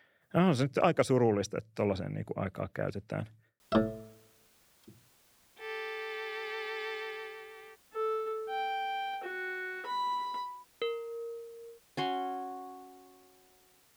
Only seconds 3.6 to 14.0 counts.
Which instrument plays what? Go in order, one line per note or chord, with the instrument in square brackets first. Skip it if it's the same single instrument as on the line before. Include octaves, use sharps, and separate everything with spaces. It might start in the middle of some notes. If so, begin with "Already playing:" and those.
[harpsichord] A2 E5
[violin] G4 A4
[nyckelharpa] A4
G5
F#4
B5
[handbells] A#4
[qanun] C#4 F#4 C6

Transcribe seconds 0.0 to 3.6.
No, on se nyt aika surullista, että tuollaisen niin aikaa käytetään.